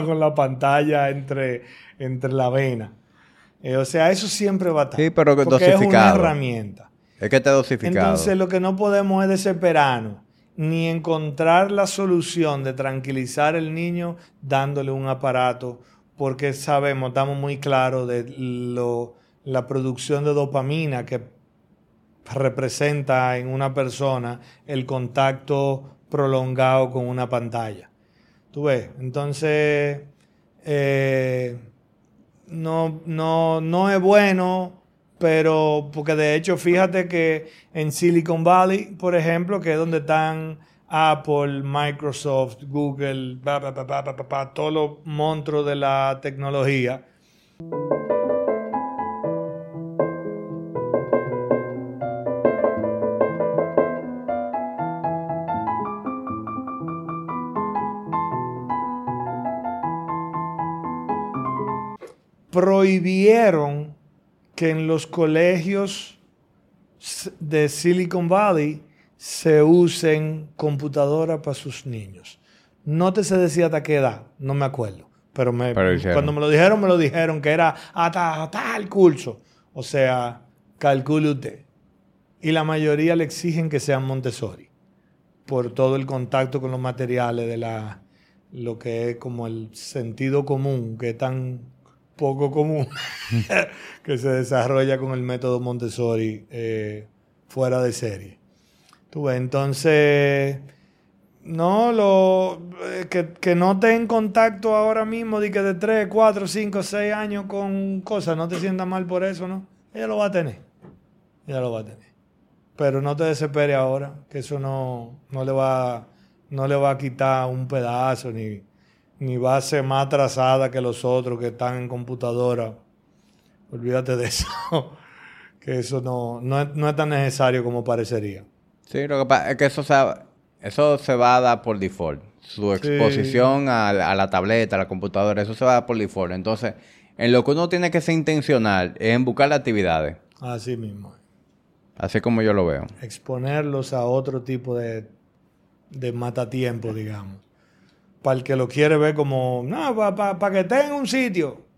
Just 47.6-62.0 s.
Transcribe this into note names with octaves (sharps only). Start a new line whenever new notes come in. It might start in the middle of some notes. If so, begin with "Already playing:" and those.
Already playing: E3
D3 B4
C5
A3
B4 D5
C4
B4 D5
A3 C5 E5
C4 G#5 B5
A3 G#5 B5
E3 B4 D5
E3
E3
E3 C5
G#3
E3
B2 B4
C5
B2
C5
B2
B4
B2 C5
C4
B2 D5 F5
C4 B4 D5
C5 E5
A3
D5
C5 E5
A2
B4 D5
A3 B4 D5
C5
E3
B4 D5
E3
C5 E5
B3 C5 E5
B3
B3 D5 F5
B3 E5 G#5
E3 F5 A5
E3 E5 G#5
E3 E5 G#5
F5 A5
A2
G#5 B5
G#3
D6
C4 D6
A2 D6
D6
C4
D6
E3
D6
E3 D6
B3 B5 D6
G#3 A5 C6
G#5 B5
G#3
E3
A5 C6
B2 A5 C6
B3
G#5 B5
B3
B2 G#5 B5
G#5
F5 A5
B3
E5 G#5
B3
F5 A5
E3 G#5 B5
E3 A5 C6
E3 A5 C6
E3 G#5 B5
B3 A5 C6
G#3 G#5 B5
C3 D6
C6
G#3 B5
A5 C6